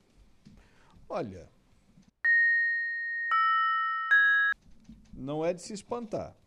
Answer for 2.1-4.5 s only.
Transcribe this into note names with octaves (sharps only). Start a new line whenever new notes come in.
A#6
E6
G#6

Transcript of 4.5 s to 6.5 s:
não é de se espantar.